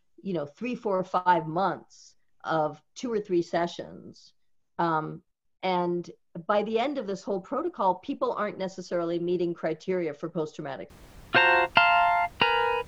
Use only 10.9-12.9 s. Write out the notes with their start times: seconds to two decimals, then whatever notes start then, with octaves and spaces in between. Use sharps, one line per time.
11.35 F4 F#4 C5 A5 A#5
11.77 F5 A5 A#5 C6 F6
12.41 A#4 B4 G#5 A#5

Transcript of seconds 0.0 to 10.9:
you know, three, four, five months of two or three sessions. Um, and by the end of this whole protocol, people aren't necessarily meeting criteria for post traumatic